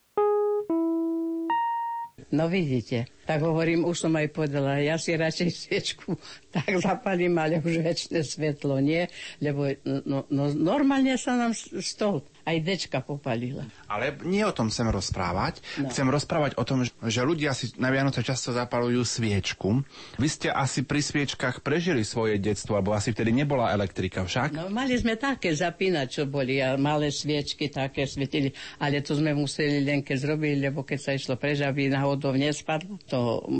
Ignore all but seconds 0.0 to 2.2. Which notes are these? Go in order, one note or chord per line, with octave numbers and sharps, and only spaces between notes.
G#4
E4
A#5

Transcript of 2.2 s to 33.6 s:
No vidíte. Tak hovorím, už som aj povedala, ja si radšej sviečku tak zapalím, ale už väčšie svetlo nie, lebo no, no, normálne sa nám stôl aj dečka popalila. Ale nie o tom chcem rozprávať. No. Chcem rozprávať o tom, že ľudia si na Vianoce často zapalujú sviečku. Vy ste asi pri sviečkach prežili svoje detstvo, alebo asi vtedy nebola elektrika však? No, mali sme také zapínať, čo boli, a malé sviečky také svietili, ale to sme museli len keď zrobili, lebo keď sa išlo preč, aby náhodou nespadlo, to